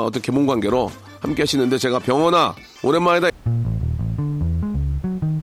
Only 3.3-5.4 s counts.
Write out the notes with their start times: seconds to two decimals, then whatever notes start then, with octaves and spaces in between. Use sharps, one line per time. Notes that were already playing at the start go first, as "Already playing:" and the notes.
3.46 A#2
3.65 A1
3.81 D#1
3.99 A1
4.18 D3
4.41 E2
4.63 G#3
4.74 C#2
5.04 F#3
5.22 D#3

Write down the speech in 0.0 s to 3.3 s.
어떤 개봉 관계로 함께 하시는데 제가 병원아, 오랜만이다